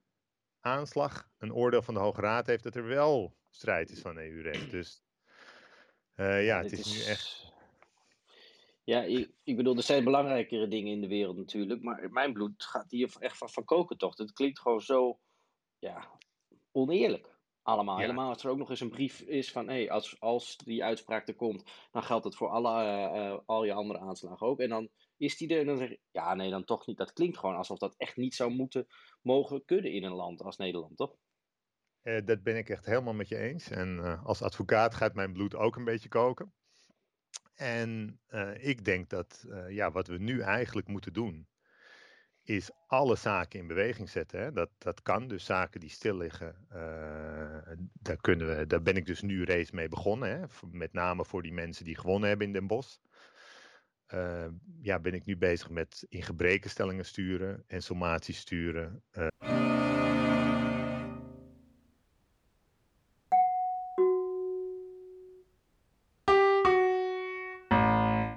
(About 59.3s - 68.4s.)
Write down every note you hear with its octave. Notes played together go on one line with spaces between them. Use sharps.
D#2 C3 D4 D#5
F#5
F#4
G4
F#4
A1